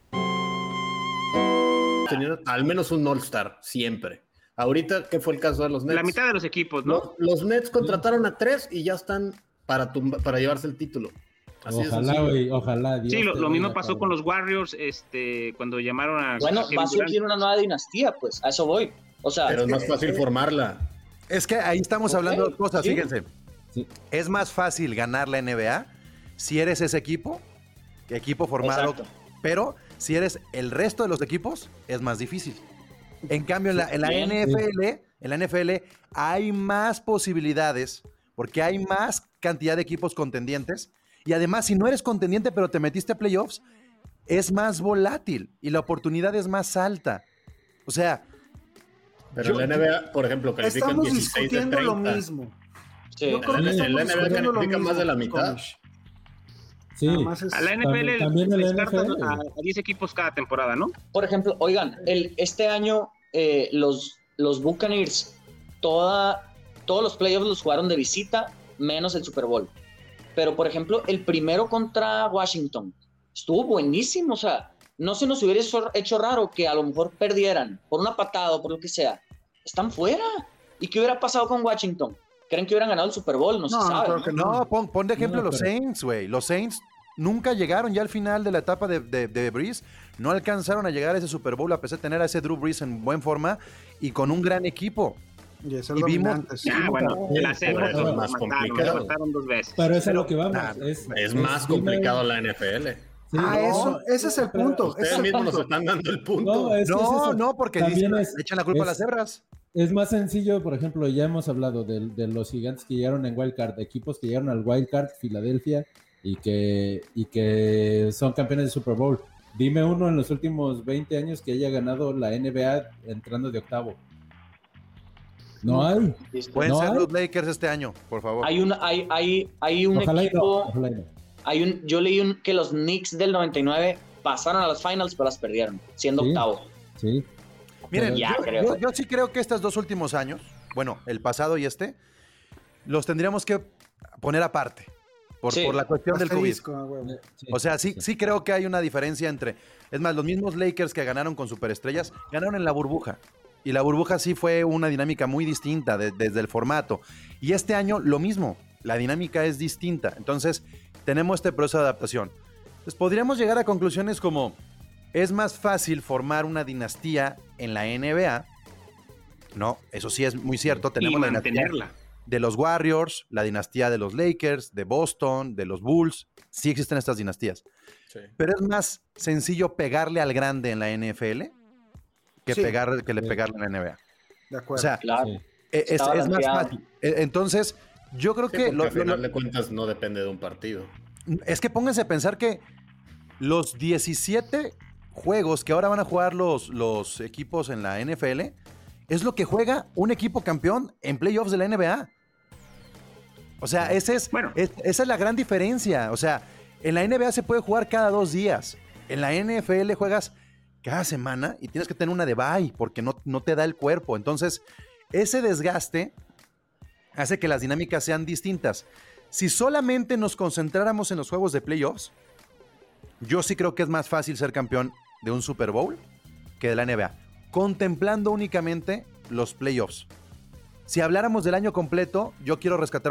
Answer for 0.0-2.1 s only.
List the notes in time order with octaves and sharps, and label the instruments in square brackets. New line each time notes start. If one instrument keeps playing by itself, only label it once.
[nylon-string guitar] C3 F#3 A3 [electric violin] C6
[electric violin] C6
[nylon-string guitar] G3 B3 E4 B4 D#5